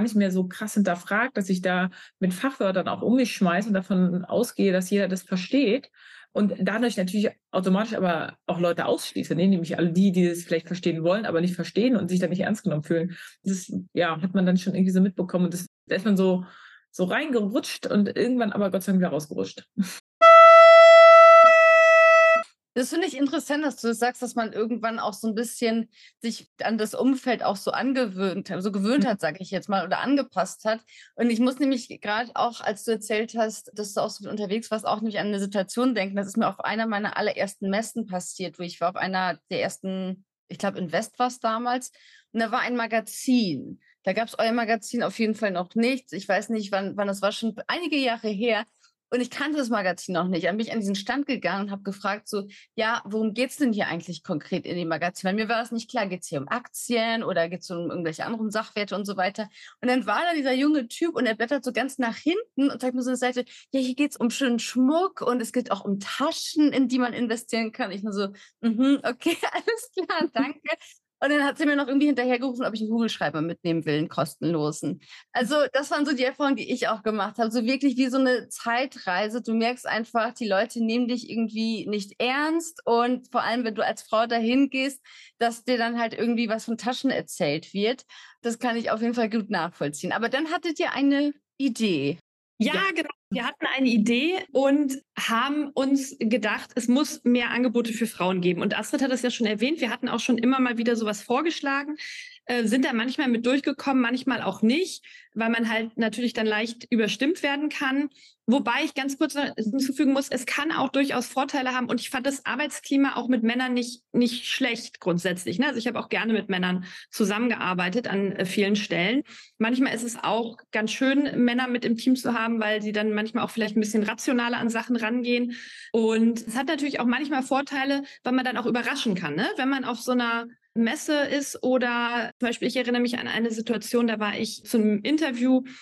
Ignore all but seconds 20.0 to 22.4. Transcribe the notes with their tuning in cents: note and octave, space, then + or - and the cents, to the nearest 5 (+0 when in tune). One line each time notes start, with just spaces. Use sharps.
E5 +10
E5 -10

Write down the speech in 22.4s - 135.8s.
Das finde ich interessant, dass du das sagst, dass man irgendwann auch so ein bisschen sich an das Umfeld auch so angewöhnt, hat, so gewöhnt hat, sage ich jetzt mal, oder angepasst hat. Und ich muss nämlich gerade auch, als du erzählt hast, dass du auch so unterwegs warst, auch nämlich an eine Situation denken. Das ist mir auf einer meiner allerersten Messen passiert, wo ich war auf einer der ersten, ich glaube, Invest war es damals. Und da war ein Magazin. Da gab es euer Magazin auf jeden Fall noch nicht. Ich weiß nicht, wann, wann das war, schon einige Jahre her. Und ich kannte das Magazin noch nicht. Dann bin ich an diesen Stand gegangen und habe gefragt, so, ja, worum geht's denn hier eigentlich konkret in dem Magazin? Weil mir war das nicht klar, geht's hier um Aktien oder geht's um irgendwelche anderen Sachwerte und so weiter. Und dann war da dieser junge Typ und er blättert so ganz nach hinten und zeigt mir so eine Seite, ja, hier geht's um schönen Schmuck und es geht auch um Taschen, in die man investieren kann. Ich nur so, mhm, okay, alles klar, danke. Und dann hat sie mir noch irgendwie hinterhergerufen, ob ich einen Kugelschreiber mitnehmen will, einen kostenlosen. Also das waren so die Erfahrungen, die ich auch gemacht habe. So wirklich wie so eine Zeitreise. Du merkst einfach, die Leute nehmen dich irgendwie nicht ernst. Und vor allem, wenn du als Frau dahin gehst, dass dir dann halt irgendwie was von Taschen erzählt wird. Das kann ich auf jeden Fall gut nachvollziehen. Aber dann hattet ihr eine Idee. Ja, ja, genau. Wir hatten eine Idee und haben uns gedacht, es muss mehr Angebote für Frauen geben. Und Astrid hat das ja schon erwähnt. Wir hatten auch schon immer mal wieder sowas vorgeschlagen, äh, sind da manchmal mit durchgekommen, manchmal auch nicht, weil man halt natürlich dann leicht überstimmt werden kann. Wobei ich ganz kurz hinzufügen muss, es kann auch durchaus Vorteile haben und ich fand das Arbeitsklima auch mit Männern nicht, nicht schlecht grundsätzlich. Ne? Also ich habe auch gerne mit Männern zusammengearbeitet an äh, vielen Stellen. Manchmal ist es auch ganz schön, Männer mit im Team zu haben, weil sie dann manchmal auch vielleicht ein bisschen rationaler an Sachen rangehen. Und es hat natürlich auch manchmal Vorteile, weil man dann auch überraschen kann. Ne? Wenn man auf so einer Messe ist oder zum Beispiel, ich erinnere mich an eine Situation, da war ich zu einem Interview